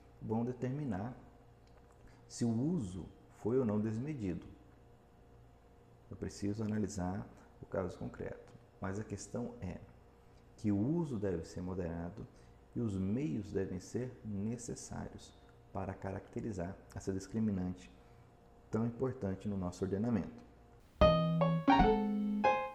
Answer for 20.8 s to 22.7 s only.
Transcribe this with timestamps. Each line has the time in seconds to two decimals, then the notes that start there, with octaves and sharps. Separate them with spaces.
21.01 E3 C4 D#5
21.41 C#5
21.68 C#4 G5 A#5
21.79 G#3 C4 A4 F#5
22.44 C5 G#5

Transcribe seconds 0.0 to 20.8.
vão determinar se o uso foi ou não desmedido. Eu preciso analisar o caso concreto. Mas a questão é que o uso deve ser moderado e os meios devem ser necessários para caracterizar essa discriminante tão importante no nosso ordenamento.